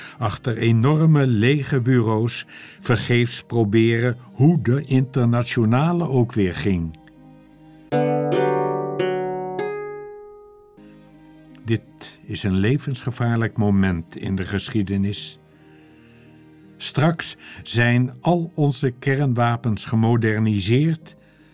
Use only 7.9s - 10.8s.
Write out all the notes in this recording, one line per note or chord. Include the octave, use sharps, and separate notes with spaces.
D3 B3
F#3 G3 G4 B4
F#3
G#4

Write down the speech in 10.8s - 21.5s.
Dit is een levensgevaarlijk moment in de geschiedenis. Straks zijn al onze kernwapens gemoderniseerd